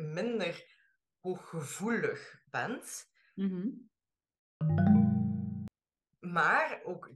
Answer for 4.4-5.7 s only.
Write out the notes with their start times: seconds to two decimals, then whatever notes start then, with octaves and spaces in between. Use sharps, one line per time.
4.61 D#3
4.70 G2
4.78 F#3
4.87 G#3
4.95 B2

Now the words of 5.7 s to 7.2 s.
Maar ook